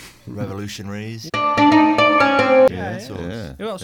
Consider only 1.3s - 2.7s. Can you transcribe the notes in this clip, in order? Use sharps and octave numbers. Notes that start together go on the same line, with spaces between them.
D4
D4
D#4
D5
C#4
C4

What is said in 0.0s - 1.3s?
Revolutionaries.